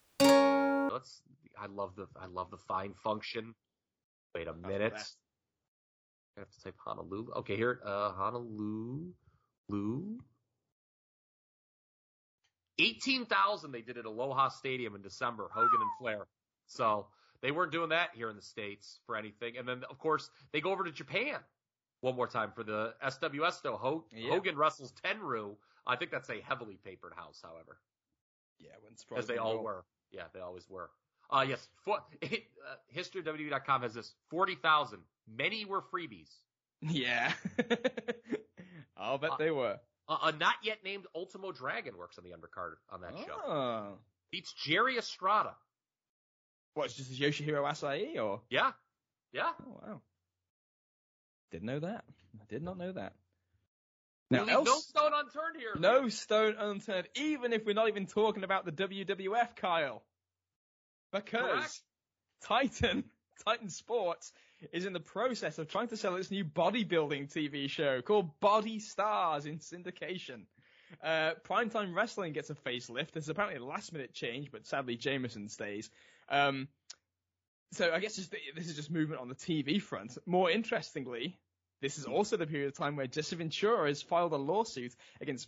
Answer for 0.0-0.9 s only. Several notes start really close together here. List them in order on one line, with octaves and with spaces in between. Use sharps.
C#4 A#4 C#5